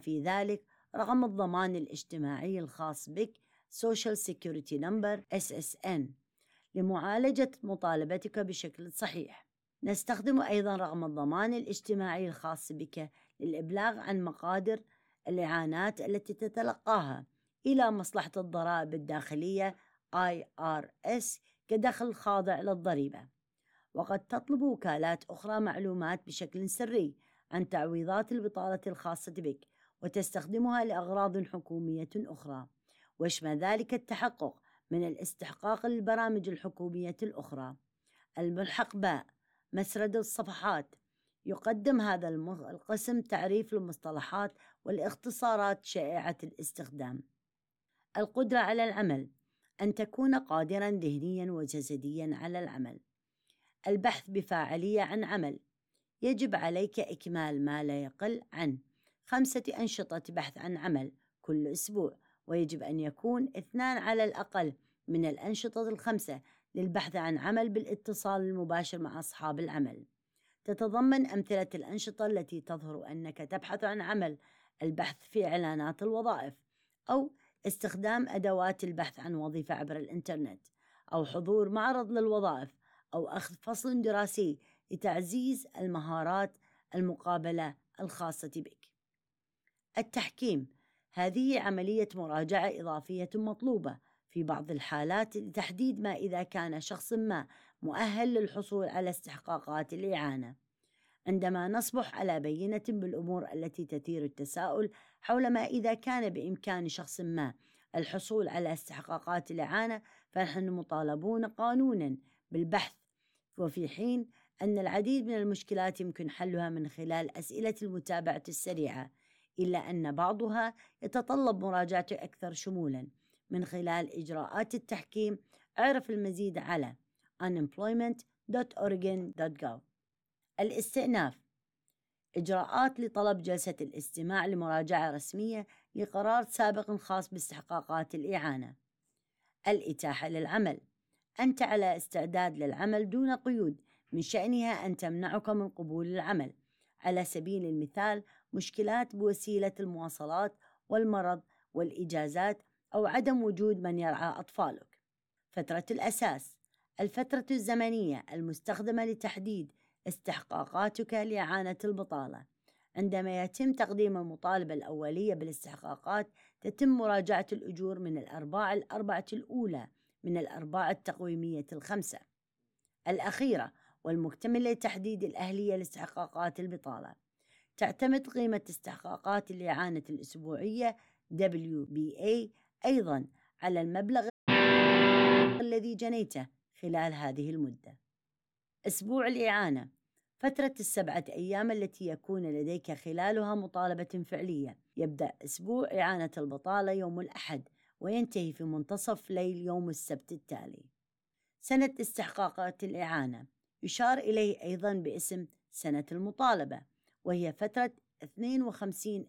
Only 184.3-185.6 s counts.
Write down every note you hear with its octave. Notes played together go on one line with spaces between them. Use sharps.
B2 G3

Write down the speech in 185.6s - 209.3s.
الذي جنيته خلال هذه المدة. أسبوع الإعانة. فترة السبعة أيام التي يكون لديك خلالها مطالبة فعلية. يبدأ أسبوع إعانة البطالة يوم الأحد وينتهي في منتصف ليل يوم السبت التالي. سنة استحقاقات الإعانة. يشار إليه أيضا باسم سنة المطالبة وهي فترة 52